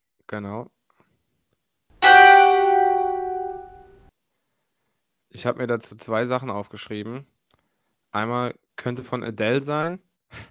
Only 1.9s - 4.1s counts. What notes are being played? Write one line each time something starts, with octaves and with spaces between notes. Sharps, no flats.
F#4 G4 F#5 G5